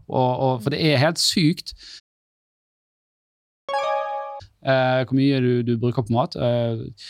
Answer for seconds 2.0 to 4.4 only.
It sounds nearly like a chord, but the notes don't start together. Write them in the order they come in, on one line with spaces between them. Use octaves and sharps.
C#5 G#5 D6 D#5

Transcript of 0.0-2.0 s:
Og, og, for det er helt sykt